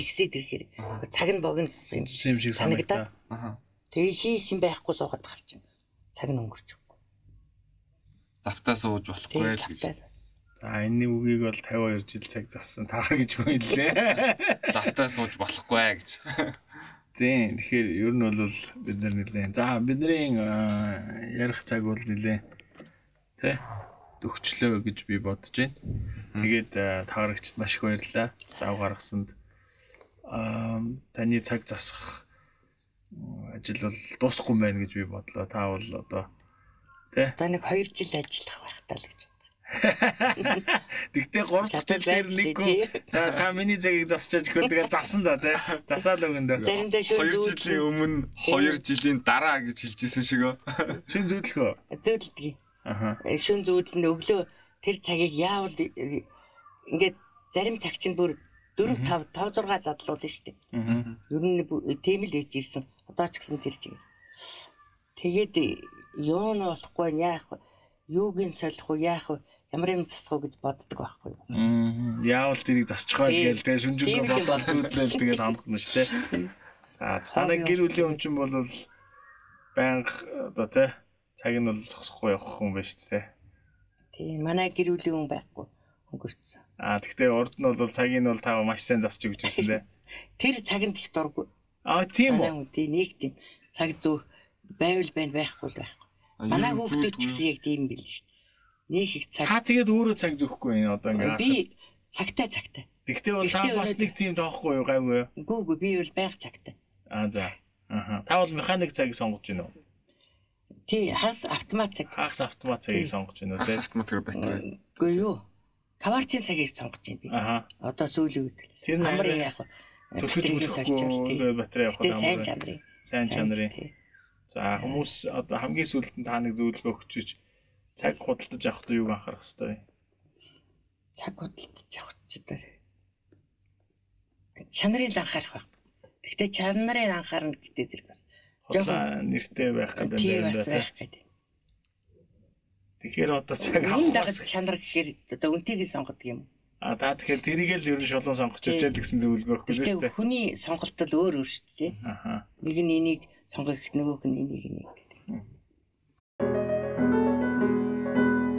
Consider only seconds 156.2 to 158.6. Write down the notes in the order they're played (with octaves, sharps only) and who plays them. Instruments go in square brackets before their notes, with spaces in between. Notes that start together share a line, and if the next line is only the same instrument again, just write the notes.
[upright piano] E2 B2 G#3 C#5
D#5
D#5
C#5
E2 B2 G#3 B4
A4
C#5
B4
E2 B2 G#3
C#5
E2 B2 G#3 B4